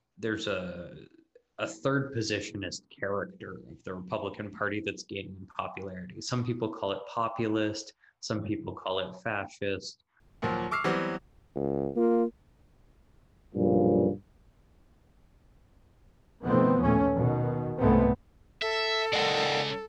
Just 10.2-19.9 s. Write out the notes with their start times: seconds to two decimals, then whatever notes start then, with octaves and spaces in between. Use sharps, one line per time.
10.42 D#2 A#2 F3 F#3
10.71 C#6 D6 E6 F6 C7
10.84 E3 F#3 G3 B3 C4
11.56 C#2
11.96 A#3 F4
13.54 B1 G2 A#2 C#3 F3
16.43 B2 D#3 F3 A3 B3 C4
16.80 D#2 A#2 A3 C#4
17.14 B2 D#3
17.79 C2 G#2 G#3 A3 B3 C4
18.62 A4 E5
19.13 C#3 G#3 D5 D#5 F#5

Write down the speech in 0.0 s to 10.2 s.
there's a a third positionist character of the Republican Party that's gaining popularity. Some people call it populist. Some people call it fascist.